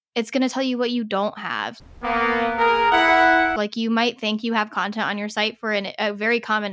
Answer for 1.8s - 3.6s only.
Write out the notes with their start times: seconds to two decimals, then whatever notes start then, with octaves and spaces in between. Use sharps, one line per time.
2.04 A#3 B3
2.58 G#4 A#4
2.91 E4 F#5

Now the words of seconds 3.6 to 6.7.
Like you might think you have content on your site for an, a very common